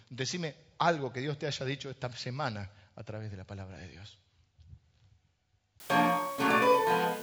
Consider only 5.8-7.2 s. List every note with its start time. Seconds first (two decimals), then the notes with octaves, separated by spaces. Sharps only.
5.90 F3 A#3 D4 C#5
6.38 A#2 F#3 A3 C#4
6.50 D5
6.62 B4
6.74 A4
6.87 F3 G#3 B3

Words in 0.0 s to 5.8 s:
Decime algo que Dios te haya dicho esta semana a través de la palabra de Dios.